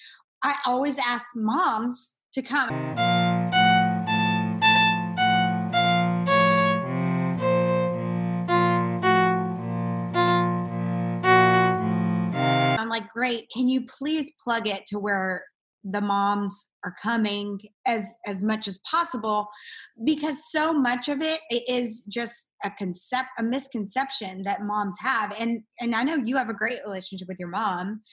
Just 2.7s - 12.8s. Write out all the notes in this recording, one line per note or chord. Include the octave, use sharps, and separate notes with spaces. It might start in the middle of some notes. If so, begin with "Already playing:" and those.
Already playing: C3 D#3
A#2 F3 F5
A2 F3 F#5
A2 F3 A5
A2 F3 A5
A2 F3 F#5
A#2 F3 F5
A2 F3 C#5
C3 F3
A#2 F3 C5
A#2 F3
A#2 F3 F4
A2 F3 F#4
A#2 F3
A#2 F3 F4
A#2 F3
A#2 F3 F#4
A2 F3
C3 D#3 F5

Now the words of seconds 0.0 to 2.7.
i always ask moms to come.